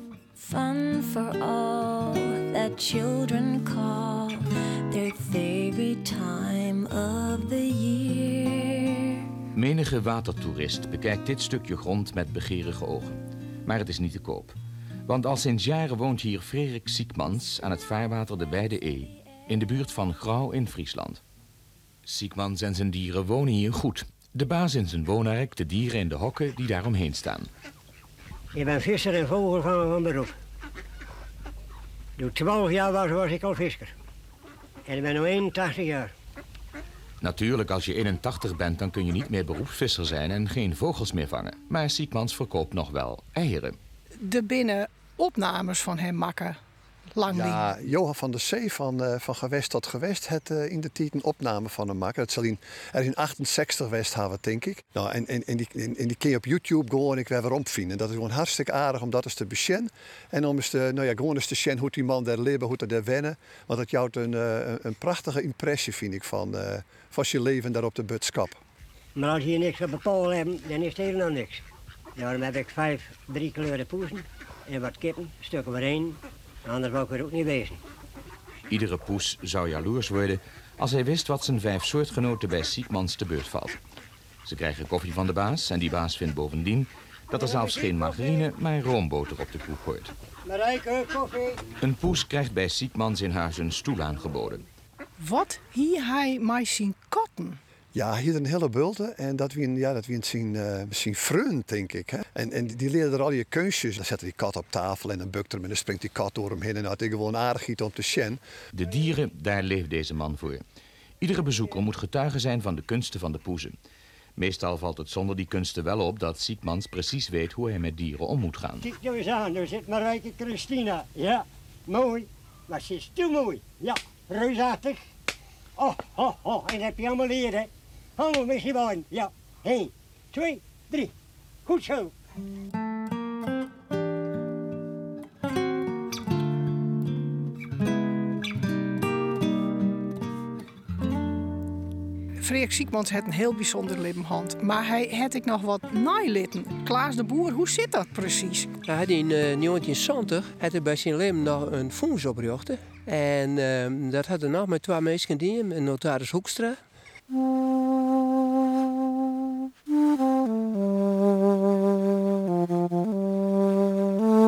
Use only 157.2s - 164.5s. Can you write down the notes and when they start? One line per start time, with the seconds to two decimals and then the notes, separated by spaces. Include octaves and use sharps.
157.30 C4
159.88 D4
160.18 C4
160.46 A3
160.75 G3
162.48 F3
162.68 F3
162.90 F3
163.05 A3
163.12 G3
164.19 A3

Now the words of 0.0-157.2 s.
Fun for all that children call their favorite time of the year. Menige watertoerist bekijkt dit stukje grond met begerige ogen. Maar het is niet te koop. Want al sinds jaren woont hier Frederik Siekmans aan het vaarwater de Beide E in de buurt van Grauw in Friesland. Siekmans en zijn dieren wonen hier goed. De baas in zijn woonwerk, de dieren in de hokken die daaromheen staan. Ik ben visser en vogelvanger van beroep. Toen 12 jaar was, was ik al visser. En ik ben nu 81 jaar. Natuurlijk, als je 81 bent, dan kun je niet meer beroepsvisser zijn en geen vogels meer vangen. Maar Siekmans verkoopt nog wel eieren. De binnen opnames van hem makken. Lang Ja, Johan van der Zee van, eh, van Gewest tot Gewest het eh, in de tijd een opname van hem maken. Dat zal in, er in 68 West hebben, denk ik. Nou, en, en, en, die, en, en die kun je op YouTube gewoon ik weer weer vinden. Dat is gewoon hartstikke aardig om dat eens te beschen. En om eens te, nou ja, gewoon eens te zien hoe die man daar leven, hoe dat daar wennen. Want dat jouwt een, eh, een, een prachtige impressie, vind ik, van, eh, van je leven daar op de Butskap. Maar als je niks op pool hebt, dan is het helemaal niks. Daarom heb ik vijf drie kleuren poezen en wat kippen, stukken maar één. Anders wou ik er ook niet wezen. Iedere poes zou jaloers worden als hij wist wat zijn vijf soortgenoten bij Siekmans te beurt valt. Ze krijgen koffie van de baas en die baas vindt bovendien dat er zelfs geen margarine, maar roomboter op de koek gooit. Marijke, koffie. Een poes krijgt bij Siekmans in huis een stoel aangeboden. Wat hier hij mij zien katten? Ja, hier een hele bulte. En dat wie ja, dat wie zien, eh zien denk ik. Hè? En, en die leren er al je keusjes. Dan zetten die kat op tafel en dan bukt hem en dan springt die kat door hem heen. En dat is gewoon aardig iets om te shen. De dieren, daar leeft deze man voor. Iedere bezoeker moet getuige zijn van de kunsten van de poezen. Meestal valt het zonder die kunsten wel op dat Siekmans precies weet hoe hij met dieren om moet gaan. Kijk nou eens aan, daar zit Marijke Christina. Ja, mooi. Maar ze is te mooi. Ja, reusachtig. Oh, oh, oh, en dat heb je allemaal leren. Je baan. Ja, 1, 2, 3. Goed zo. Freek Siekmans heeft een heel bijzonder lippenhand. Maar hij had ik nog wat naalitten. Klaas de Boer, hoe zit dat precies? Hij had in eh, 1970 had hij bij zijn leven nog een fonds oprichten. En ehm, dat had er nog met twee mensen die hem, een notaris Hoekstra